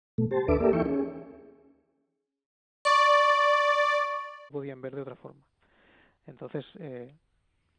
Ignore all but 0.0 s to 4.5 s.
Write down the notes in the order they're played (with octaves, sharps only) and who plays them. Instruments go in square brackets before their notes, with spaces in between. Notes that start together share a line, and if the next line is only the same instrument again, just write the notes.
[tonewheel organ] B2 A3
G4 C5 A5
D#2 D4 A4 B4 E5 D6
A#3 G4 A4 A#4 D5 E5
E3 D#4 A4 E5 G5 C#6
C#4 G#4
[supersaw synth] D5 [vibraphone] C#6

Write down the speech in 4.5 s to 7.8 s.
podían ver de otra forma. Entonces, eh,